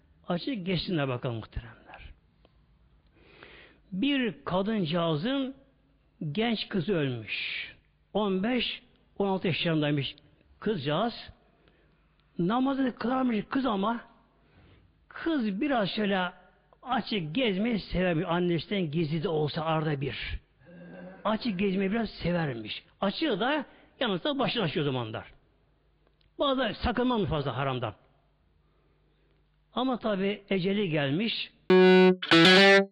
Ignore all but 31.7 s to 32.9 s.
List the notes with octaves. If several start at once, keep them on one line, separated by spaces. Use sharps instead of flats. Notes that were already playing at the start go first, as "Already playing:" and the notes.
Already playing: F#3
E3
F#3
G3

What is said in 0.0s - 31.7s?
açık geçsinler bakalım muhteremler. Bir kadıncağızın genç kızı ölmüş. 15-16 yaşlarındaymış kızcağız. Namazını kılarmış kız ama kız biraz şöyle açık gezmeyi severmiş. Annesinden gizli de olsa arada bir. Açık gezmeyi biraz severmiş. Açığı da yalnız başını açıyor zamanlar. Bazı sakınmamış fazla haramdan. Ama tabi eceli gelmiş,